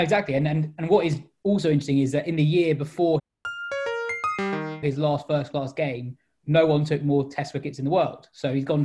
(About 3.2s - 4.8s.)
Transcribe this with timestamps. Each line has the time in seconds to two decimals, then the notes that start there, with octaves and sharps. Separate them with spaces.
3.45 F6
3.72 C#5
3.86 A#4
4.09 C7
4.24 D#6
4.38 G3
4.53 D#3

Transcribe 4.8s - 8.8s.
his last first class game, no one took more Test wickets in the world. So he's gone